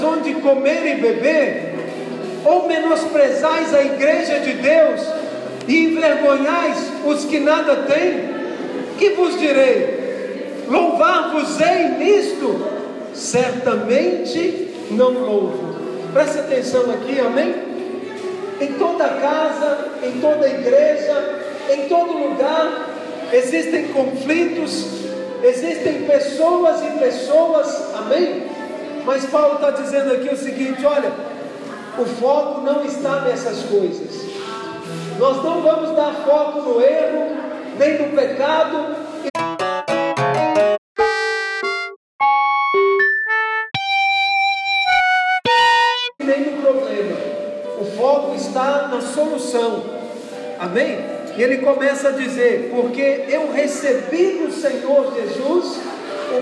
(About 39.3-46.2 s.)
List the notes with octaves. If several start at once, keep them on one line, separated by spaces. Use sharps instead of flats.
E3 E4
F#3 D4
E3 C#4 D#4 E4
C#3 F3 A3
D3 D#4
G#3 F#4
G4 A4 G#5
G4 F5
G#5 C#6
G4
A6
A4
G5
F#5
B4 A#5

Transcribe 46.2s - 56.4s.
nem no problema. O foco está na solução. Amém? E ele começa a dizer: Porque eu recebi do Senhor Jesus o